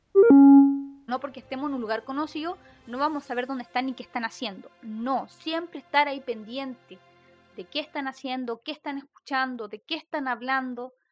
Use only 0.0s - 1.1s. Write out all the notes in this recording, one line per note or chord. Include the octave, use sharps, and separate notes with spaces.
G4
A#4
C#4